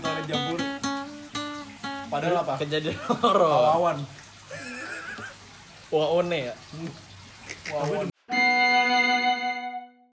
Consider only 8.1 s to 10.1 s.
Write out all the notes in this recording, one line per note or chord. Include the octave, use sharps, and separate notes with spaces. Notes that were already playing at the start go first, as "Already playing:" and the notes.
B3 F#5 C7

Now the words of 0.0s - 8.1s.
toilet jambore. Padahal apa? Kejadian horor. Lawan. Wah one ya. Wawan.